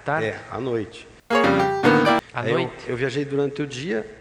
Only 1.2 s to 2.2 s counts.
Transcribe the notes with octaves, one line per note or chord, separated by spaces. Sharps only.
A#3 G#4 C#5
F2 C#3 G3
G4
A2 D3 D#3 A#3 B3
A#3 E4 D5 G5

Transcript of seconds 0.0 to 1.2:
À tarde? É, à noite.